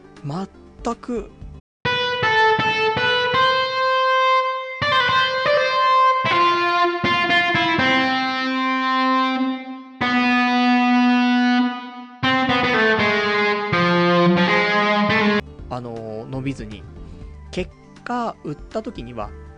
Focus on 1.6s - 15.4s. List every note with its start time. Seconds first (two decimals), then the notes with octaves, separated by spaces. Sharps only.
1.86 B4
2.23 A4
2.60 A4
2.97 B4
3.34 C5
4.82 D5
4.92 C5
5.00 B4
5.09 C5
5.46 D5
5.57 C5
6.25 E4
6.31 F4
7.05 F4
7.30 F4
7.55 E4
7.79 C4
10.01 B3
12.24 C4
12.49 B3
12.63 B3
12.74 A3
12.99 G#3
13.73 F3
14.37 F3
14.47 G#3
15.09 A3
15.21 G#3